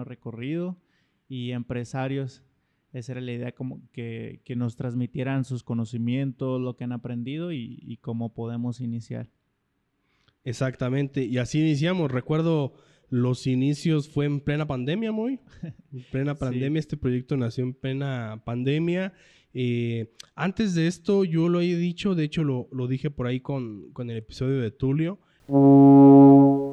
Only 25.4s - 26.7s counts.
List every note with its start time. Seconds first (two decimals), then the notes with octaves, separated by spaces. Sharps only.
25.51 C#3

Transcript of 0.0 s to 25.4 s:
recorrido y empresarios. Esa era la idea, como que, nos transmitieran sus conocimientos, lo que han aprendido y, cómo podemos iniciar. Exactamente, y así iniciamos. Recuerdo los inicios fue en plena pandemia, muy. En plena pandemia, este proyecto nació en plena pandemia eh, antes de esto, yo lo he dicho, de hecho lo, dije por ahí con, el episodio de Tulio.